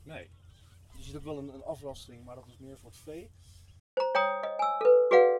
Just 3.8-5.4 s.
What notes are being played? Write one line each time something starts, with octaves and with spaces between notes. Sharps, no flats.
C5 A#5
C#5 G5 A#5 D#6
D#5
G#5 E6
A4 B4
F#4 G#4 B4 D5 F5 F#5